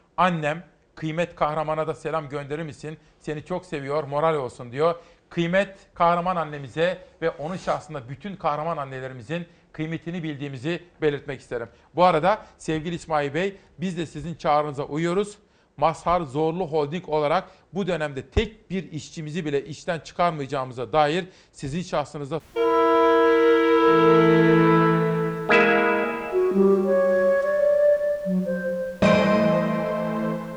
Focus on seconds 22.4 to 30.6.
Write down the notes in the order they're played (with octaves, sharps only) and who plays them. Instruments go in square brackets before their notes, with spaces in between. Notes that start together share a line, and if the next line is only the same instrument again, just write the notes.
[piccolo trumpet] E4 [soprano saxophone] A#4
[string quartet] E3 A3
[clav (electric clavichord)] G#3 A#3 E4 E5
[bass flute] F#4
G3
C#5
D5
F#3
C5
[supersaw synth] E3 A3 C5 [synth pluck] G3 D7 [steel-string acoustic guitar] D#5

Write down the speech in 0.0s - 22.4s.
annem, kıymet kahramana da selam gönderir misin? Seni çok seviyor, moral olsun diyor. Kıymet kahraman annemize ve onun şahsında bütün kahraman annelerimizin kıymetini bildiğimizi belirtmek isterim. Bu arada sevgili İsmail Bey biz de sizin çağrınıza uyuyoruz. Mazhar Zorlu Holding olarak bu dönemde tek bir işçimizi bile işten çıkarmayacağımıza dair sizin şahsınızda